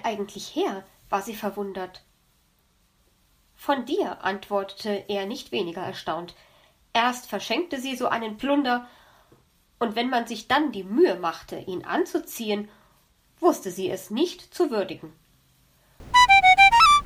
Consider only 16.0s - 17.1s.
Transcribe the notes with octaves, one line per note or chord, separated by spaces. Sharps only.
B5
G5
F#5
G5
A#5
E6
D6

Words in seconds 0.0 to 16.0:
eigentlich her? war sie verwundert. Von dir, antwortete er nicht weniger erstaunt. Erst verschenkte sie so einen Plunder, und wenn man sich dann die Mühe machte, ihn anzuziehen, wusste sie es nicht zu würdigen.